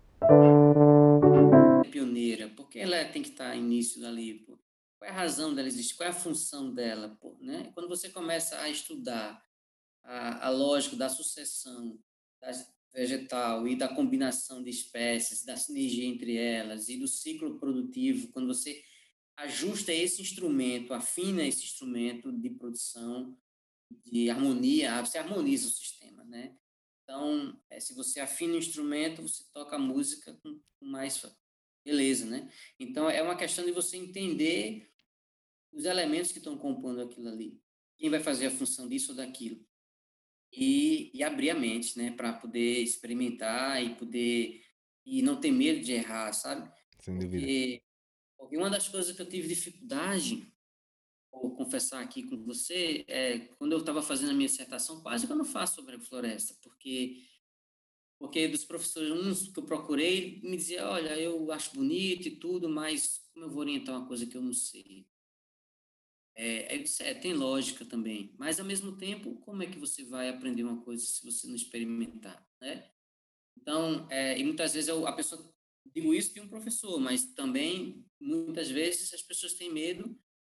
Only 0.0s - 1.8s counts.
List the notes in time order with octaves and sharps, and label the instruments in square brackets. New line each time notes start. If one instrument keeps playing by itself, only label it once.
[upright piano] E5
[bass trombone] D3 [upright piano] B4 D5
[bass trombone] D3
[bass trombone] D3 [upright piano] D4 F#4
[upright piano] D4 F#4
C4 E4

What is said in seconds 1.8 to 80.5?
pioneira? Por que ela tem que estar início dali? qual é a razão dela existir, qual é a função dela, pô, né? Quando você começa a estudar a, a lógica da sucessão das, vegetal e da combinação de espécies, da sinergia entre elas e do ciclo produtivo, quando você ajusta esse instrumento, afina esse instrumento de produção, de harmonia, você harmoniza o sistema, né? Então, é, se você afina o instrumento, você toca a música com, com mais beleza, né? Então, é uma questão de você entender os elementos que estão compondo aquilo ali. Quem vai fazer a função disso ou daquilo e, e abrir a mente, né, para poder experimentar e poder e não ter medo de errar, sabe? Sem dúvida. Porque, porque uma das coisas que eu tive dificuldade, confessar aqui com você, é quando eu estava fazendo a minha dissertação, quase que eu não faço sobre a floresta, porque porque dos professores, uns que eu procurei, me dizia, olha, eu acho bonito e tudo, mas como eu vou orientar uma coisa que eu não sei? É, é, é, tem lógica também, mas ao mesmo tempo, como é que você vai aprender uma coisa se você não experimentar, né? Então, é, e muitas vezes eu, a pessoa, digo isso de um professor, mas também, muitas vezes, as pessoas têm medo,